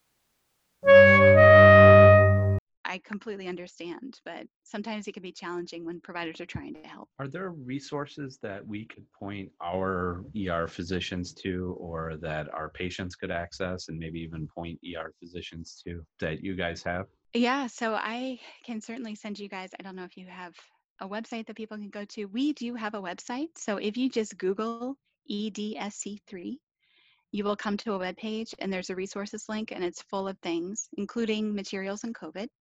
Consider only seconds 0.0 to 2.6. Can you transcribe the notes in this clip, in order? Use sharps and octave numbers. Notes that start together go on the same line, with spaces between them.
G2 C#5
D#5